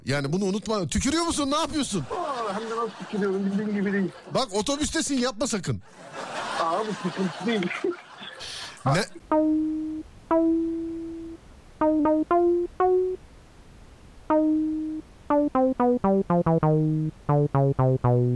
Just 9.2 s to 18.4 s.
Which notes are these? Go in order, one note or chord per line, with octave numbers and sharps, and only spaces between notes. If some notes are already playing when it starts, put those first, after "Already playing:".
D#4
E4
D#4
D4
D#4
F4
F#4
D#4
D4
C4
B3
G3
F3
E3
D#3
D3
C#3
C3
B2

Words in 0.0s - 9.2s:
Yani bunu unutma. Tükürüyor musun? Ne yapıyorsun? Aa, hem de nasıl tükürüyorum bildiğin gibi değil. Bak otobüstesin yapma sakın. Abi sıkıntı değil. Ne,